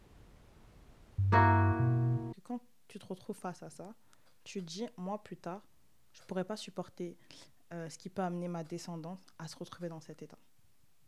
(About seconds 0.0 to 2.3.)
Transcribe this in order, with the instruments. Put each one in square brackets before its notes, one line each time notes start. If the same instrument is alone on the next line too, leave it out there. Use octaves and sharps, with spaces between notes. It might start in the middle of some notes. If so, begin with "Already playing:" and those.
[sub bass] G2
[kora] A#3 E4 F#4
[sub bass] B2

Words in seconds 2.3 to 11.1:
que quand tu te retrouves face à ça, tu te dis, moi plus tard, je ne pourrais pas supporter euh, ce qui peut amener ma descendance à se retrouver dans cet état.